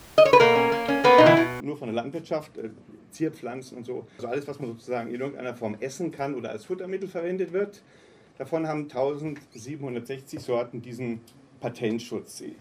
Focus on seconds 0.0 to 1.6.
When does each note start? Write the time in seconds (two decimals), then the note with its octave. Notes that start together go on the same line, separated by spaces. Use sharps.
0.18 D#5
0.25 C#5
0.33 B4
0.40 B2 A#3 A#4
0.55 C#4
0.72 A#3
0.88 C#4
1.04 A#3 B3 B4
1.18 B2 D#4
1.26 E3 E4
1.37 B2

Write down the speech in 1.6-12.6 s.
nur von der Landwirtschaft, äh, Zierpflanzen und so. Also alles, was man sozusagen in irgendeiner Form essen kann oder als Futtermittel verwendet wird. Davon haben 1760 Sorten diesen Patentschutz.